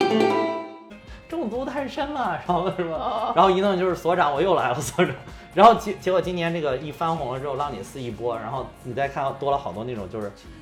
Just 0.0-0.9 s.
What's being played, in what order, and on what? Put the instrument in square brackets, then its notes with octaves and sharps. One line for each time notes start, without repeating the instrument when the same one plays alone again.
[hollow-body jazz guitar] G4
A3
G4
E4